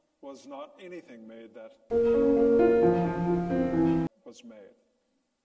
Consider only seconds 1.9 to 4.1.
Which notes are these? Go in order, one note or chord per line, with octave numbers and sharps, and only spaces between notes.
A#3
C#4
A#3
F4
F3
F3
F4
C4
E3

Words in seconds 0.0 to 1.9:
was not anything made that